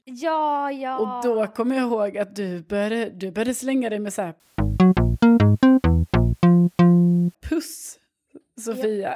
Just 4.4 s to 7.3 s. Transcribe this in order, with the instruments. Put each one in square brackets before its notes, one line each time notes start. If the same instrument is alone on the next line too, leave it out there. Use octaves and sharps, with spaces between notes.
[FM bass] G#1
F#3
A#1
A#3
G#2
C4
E2
A#1
F3
F3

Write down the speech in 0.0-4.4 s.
Ja, ja. Och då kommer jag ihåg att du började, du började slänga dig med så här